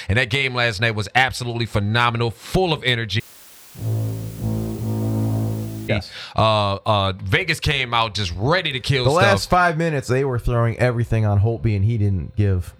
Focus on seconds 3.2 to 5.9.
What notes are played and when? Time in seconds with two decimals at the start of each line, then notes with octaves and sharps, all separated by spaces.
3.78 A1
4.40 A1
4.79 A1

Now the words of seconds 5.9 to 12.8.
Yes. Uh, uh, Vegas came out just ready to kill the stuff. last five minutes, they were throwing everything on Holtby, and he didn't give.